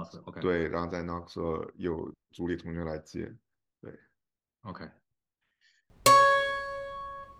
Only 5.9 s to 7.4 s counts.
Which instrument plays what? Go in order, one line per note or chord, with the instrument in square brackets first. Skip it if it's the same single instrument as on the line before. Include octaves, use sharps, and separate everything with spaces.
[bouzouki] C#5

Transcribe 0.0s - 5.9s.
对，然后在 Knoxville 有组里同学来接，对，OK。